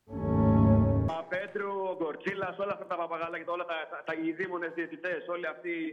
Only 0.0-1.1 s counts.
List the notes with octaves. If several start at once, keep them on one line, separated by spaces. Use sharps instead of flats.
F#1 D#2 G#2 A3 C#4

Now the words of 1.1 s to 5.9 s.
Παπαπέτρου, ο Γκορτσίλας, όλα αυτά τα παπαγάλα και όλα τα, τα, τα, οι δήμονε διαιτητές, όλοι αυτοί.